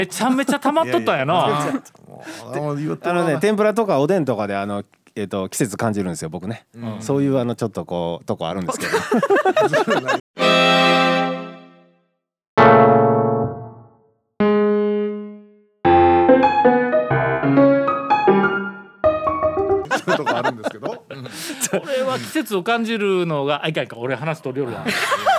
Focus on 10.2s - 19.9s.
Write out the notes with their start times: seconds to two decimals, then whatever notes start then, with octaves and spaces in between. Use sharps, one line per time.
10.40 F3 G#3 C4 D#5 E5 D6
12.58 A#2 C#3 A3
14.40 G#3
15.85 F2
16.29 C4
16.43 G#5
16.65 B3
16.92 D#5
17.10 C2
17.43 C#3
17.57 C#4
17.88 D#6
18.10 G#5
18.27 G3
18.43 F6
19.04 D#5
19.27 C#6
19.43 D#5
19.57 G4
19.69 G4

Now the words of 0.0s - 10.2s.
めちゃめちゃ溜まっとったんやな。あのね天ぷらとかおでんとかであのえっと季節感じるんですよ僕ね、そういうあのちょっとこうとこあるんですけど。そう